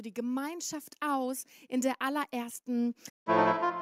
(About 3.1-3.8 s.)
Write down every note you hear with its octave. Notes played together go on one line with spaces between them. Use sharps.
A2 F3 A3 E4
D#4
E4
F4